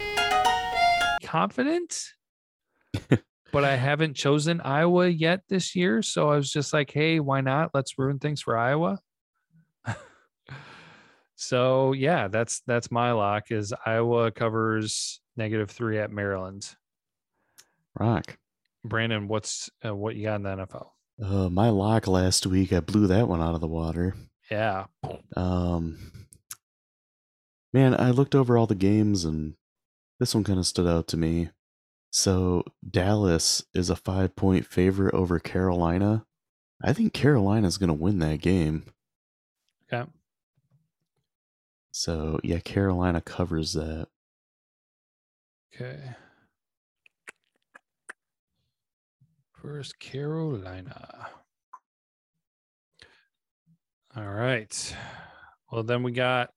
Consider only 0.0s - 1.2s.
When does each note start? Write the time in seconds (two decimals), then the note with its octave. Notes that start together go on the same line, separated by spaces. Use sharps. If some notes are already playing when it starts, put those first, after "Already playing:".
Already playing: G#4
0.17 F5 G#5
0.31 D#5 F#5
0.45 A#4 F#5 A#5
0.73 F5
1.01 F5 G#5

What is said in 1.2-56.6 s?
confident but I haven't chosen Iowa yet this year. So I was just like, hey, why not? Let's ruin things for Iowa. so yeah, that's that's my lock is Iowa covers negative three at Maryland. Rock. Brandon, what's uh, what you got in the NFL? Uh, my lock last week, I blew that one out of the water. Yeah. Um, man, I looked over all the games and This one kind of stood out to me. So Dallas is a five point favorite over Carolina. I think Carolina's going to win that game. Okay. So yeah, Carolina covers that. Okay. First Carolina. All right. Well, then we got